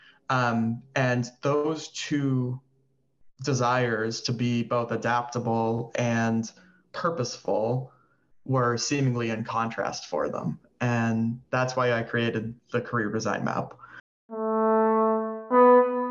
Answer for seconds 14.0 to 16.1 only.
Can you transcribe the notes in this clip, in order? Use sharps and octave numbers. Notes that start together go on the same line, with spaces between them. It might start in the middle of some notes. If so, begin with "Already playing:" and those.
A3
B3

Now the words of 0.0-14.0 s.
Um, and those two desires to be both adaptable and purposeful were seemingly in contrast for them. And that's why I created the career design map.